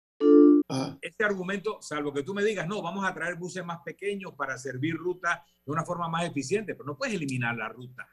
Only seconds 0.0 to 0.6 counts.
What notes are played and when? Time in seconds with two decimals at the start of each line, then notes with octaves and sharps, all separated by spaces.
0.20 D4 F4 A4